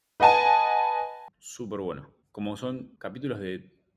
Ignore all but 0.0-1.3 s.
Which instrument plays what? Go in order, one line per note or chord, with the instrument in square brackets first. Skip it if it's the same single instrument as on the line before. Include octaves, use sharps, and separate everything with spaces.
[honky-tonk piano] B4 D#5 F#5 G#5 A5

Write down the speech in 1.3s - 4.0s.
Súper bueno. Como son capítulos de